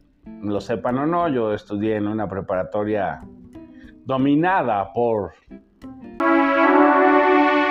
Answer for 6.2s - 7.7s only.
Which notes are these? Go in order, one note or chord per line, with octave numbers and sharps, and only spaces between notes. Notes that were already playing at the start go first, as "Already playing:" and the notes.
Already playing: C#4 E4
D4 F#4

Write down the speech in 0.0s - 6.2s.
lo sepan o no, yo estudié en una preparatoria dominada por